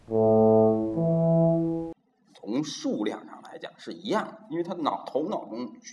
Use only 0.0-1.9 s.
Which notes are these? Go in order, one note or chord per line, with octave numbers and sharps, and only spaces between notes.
A2
E3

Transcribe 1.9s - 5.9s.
从数量上来讲是一样的，因为他脑头脑中